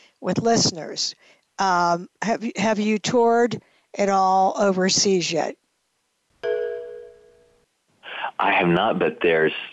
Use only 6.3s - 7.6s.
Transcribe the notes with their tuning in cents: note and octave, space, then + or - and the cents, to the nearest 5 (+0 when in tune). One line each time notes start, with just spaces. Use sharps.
G#4 +35 B4 -45 E5 +0